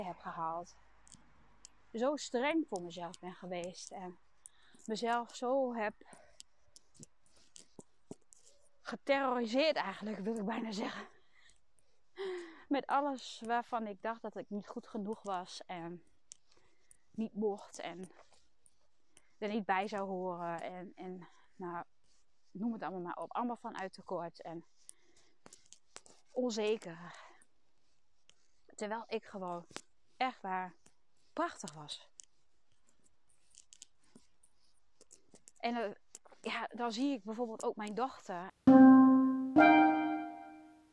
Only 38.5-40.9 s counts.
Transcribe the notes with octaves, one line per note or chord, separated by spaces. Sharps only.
C4
D#4 F5 G5